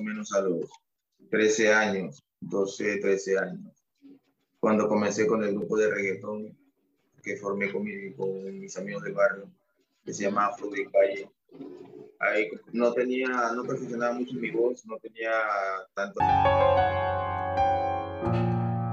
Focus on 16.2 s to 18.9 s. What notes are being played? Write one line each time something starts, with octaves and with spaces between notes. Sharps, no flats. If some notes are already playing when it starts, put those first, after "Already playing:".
Already playing: F#2 C#3 E3 F#5 G#5 A5
G5
C#5
C5
F#5
G5
A#2 F3